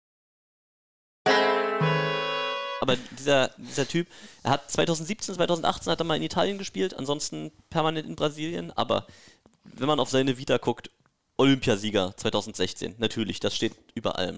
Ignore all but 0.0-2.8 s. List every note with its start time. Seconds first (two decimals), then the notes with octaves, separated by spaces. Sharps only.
1.26 G#3 A3 C4 F#5 B5
1.81 D#3 B4 C#5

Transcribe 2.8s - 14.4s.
Aber dieser, dieser Typ, er hat 2017, 2018 hat er mal in Italien gespielt, ansonsten permanent in Brasilien. Aber wenn man auf seine Vita guckt, Olympiasieger 2016, natürlich, das steht über allem.